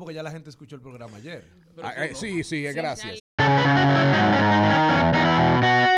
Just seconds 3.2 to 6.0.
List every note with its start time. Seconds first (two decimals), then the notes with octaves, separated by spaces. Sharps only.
3.39 C#3 A4
3.58 B4
3.65 C#3
3.77 F#4
3.89 F#3
3.95 E4
4.13 G#2 D#4
4.33 C#4
4.38 G#2
4.51 D#4
4.63 D#3
4.70 C#4
4.89 E2 C#4
5.13 E2 D#4
5.25 E4
5.38 B2
5.62 B2 F#4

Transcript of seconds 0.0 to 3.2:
porque ya la gente escuchó el programa ayer. Ah, eh, no. sí, sí, gracias.